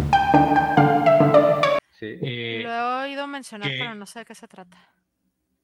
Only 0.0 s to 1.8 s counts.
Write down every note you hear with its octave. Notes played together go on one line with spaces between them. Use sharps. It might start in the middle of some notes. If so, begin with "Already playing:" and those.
Already playing: D2
G5
D3 G5
G5
D3 F5
E5
D3
D5
C#5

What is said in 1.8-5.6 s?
Sí. Eh, lo he oído mencionar, pero no sé de qué se trata.